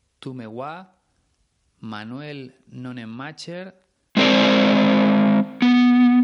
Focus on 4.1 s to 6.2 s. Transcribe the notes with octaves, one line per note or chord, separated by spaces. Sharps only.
G#3 A3 C4 A#4 C5 D5
B3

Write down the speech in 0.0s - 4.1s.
Tumewa, Manuel Nonemacher,